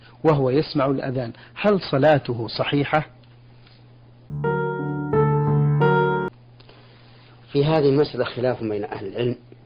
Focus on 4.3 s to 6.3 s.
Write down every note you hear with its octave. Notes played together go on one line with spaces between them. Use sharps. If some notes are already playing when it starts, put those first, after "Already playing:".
Already playing: D2
F#3 A#4
D3
D2 A4
D2
F#3 A#4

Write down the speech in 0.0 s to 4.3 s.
وهو يسمع الأذان هل صلاته صحيحة؟